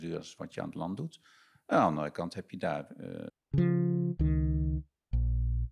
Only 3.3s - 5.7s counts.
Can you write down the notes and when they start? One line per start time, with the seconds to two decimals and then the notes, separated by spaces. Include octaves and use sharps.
3.54 C#3 F3
4.19 C#2 D#3
5.13 A#1